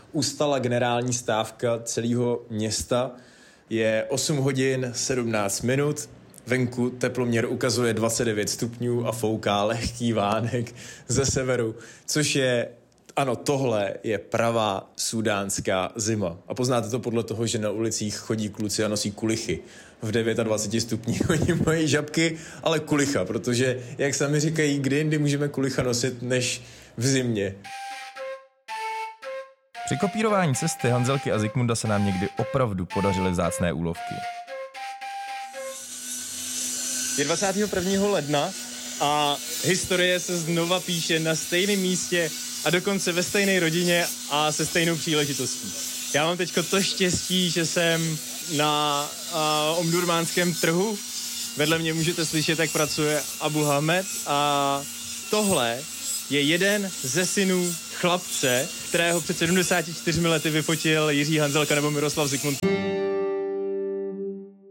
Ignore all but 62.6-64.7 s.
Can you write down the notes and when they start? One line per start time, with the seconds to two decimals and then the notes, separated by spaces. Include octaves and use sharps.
62.63 G3 D4 G4